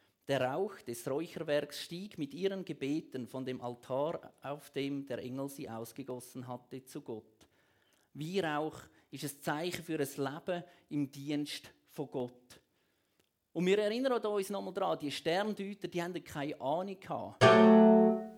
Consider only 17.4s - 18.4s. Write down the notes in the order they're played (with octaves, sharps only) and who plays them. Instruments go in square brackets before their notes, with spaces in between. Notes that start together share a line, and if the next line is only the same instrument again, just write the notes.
[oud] F#3 A3 G4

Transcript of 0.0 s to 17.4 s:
Der Rauch des Räucherwerks stieg mit ihren Gebeten von dem Altar, auf dem der Engel sie ausgegossen hatte, zu Gott. Weihrauch ist ein Zeichen für ein Leben im Dienst von Gott. Und wir erinnern uns nochmal daran, die Sterndeuter, die hatten keine Ahnung